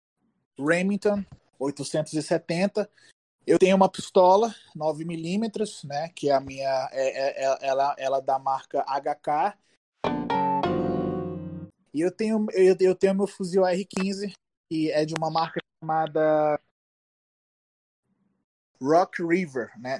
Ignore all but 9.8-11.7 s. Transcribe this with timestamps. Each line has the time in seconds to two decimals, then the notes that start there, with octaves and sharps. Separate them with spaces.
10.04 A#1 D3 B3 D4
10.30 C#3 F#3 A#4 G5 A5
10.63 G1 F#2 D#3 F3 F4 F#4 F#5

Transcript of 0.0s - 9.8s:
Remington 870. Eu tenho uma pistola 9mm, né? Que é a minha. É, é, é, ela, ela é da marca HK.